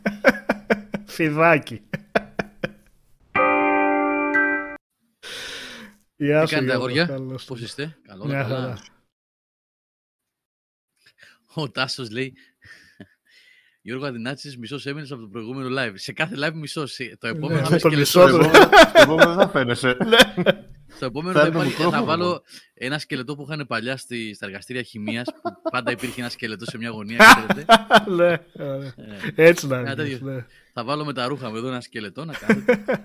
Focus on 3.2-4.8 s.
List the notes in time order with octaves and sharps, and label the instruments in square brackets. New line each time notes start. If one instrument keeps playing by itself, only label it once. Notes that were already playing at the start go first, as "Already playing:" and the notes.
[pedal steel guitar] D4 F4 G4 [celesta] C5 D#6 B6
[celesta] E6 G6 B6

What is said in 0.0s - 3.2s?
Φιδάκι.